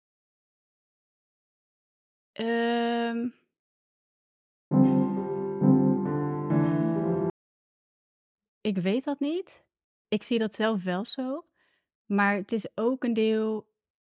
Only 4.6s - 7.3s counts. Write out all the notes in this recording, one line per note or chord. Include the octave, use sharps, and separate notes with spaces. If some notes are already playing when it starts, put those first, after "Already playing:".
D3 F3 G3 C4
G3
D3 F3 G3 C4
D3
D3 E3 A3 D4
G3
F3
E3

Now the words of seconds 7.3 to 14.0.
ik weet dat niet. Ik zie dat zelf wel zo. Maar het is ook een deel